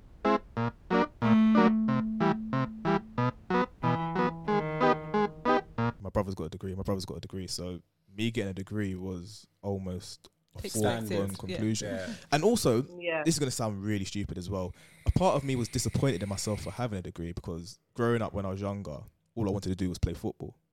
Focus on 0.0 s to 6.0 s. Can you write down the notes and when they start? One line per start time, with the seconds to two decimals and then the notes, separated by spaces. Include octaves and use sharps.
0.25 G#3 C4 E4
0.57 A#2
0.91 F#3 A#3 D4
1.22 A#2 A3
1.55 F#3 A#3 D4
1.88 C3
2.20 E3 G3
2.53 C3
2.85 E3 G3
3.18 B2
3.50 F#3 B3
3.83 B2 E3
4.15 F#3 B3
4.48 D#3 G#3
4.81 B3 D#4 G4
5.14 G#3
5.45 B3 D#4 G4
5.78 A#2